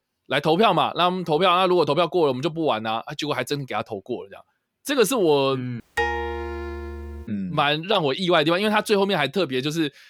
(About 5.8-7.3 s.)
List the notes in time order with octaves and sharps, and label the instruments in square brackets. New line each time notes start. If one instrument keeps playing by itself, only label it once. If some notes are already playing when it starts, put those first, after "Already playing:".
[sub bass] D2 [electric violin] F4 [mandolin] A#4 [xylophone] G#5 A#6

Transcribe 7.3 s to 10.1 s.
蛮让我意外的地方，嗯、因为他最后面还特别就是